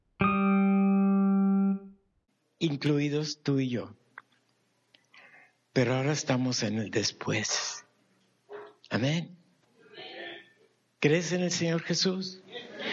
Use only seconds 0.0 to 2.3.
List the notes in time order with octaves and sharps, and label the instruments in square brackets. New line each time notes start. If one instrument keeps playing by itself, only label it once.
[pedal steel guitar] G3 D#6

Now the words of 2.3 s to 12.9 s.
incluidos tú y yo. Pero ahora estamos en el después. Amén. ¿Crees en el Señor Jesús?